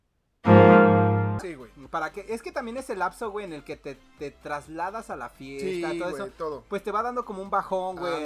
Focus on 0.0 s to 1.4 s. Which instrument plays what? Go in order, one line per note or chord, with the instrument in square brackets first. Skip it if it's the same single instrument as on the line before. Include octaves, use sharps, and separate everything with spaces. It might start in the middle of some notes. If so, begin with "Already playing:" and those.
[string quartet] G#2 F3 A#3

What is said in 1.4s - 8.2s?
Sí, güey. Para que, es que también es el lapso, güey, en el que te, te trasladas a la fiesta, Sí, todo güey, eso. todo. Pues te va dando como un bajón, güey.